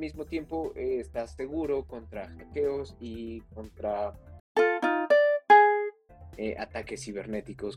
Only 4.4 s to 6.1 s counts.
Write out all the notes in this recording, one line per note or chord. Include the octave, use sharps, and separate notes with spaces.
F4 A4
D#4 F4
D5
G#4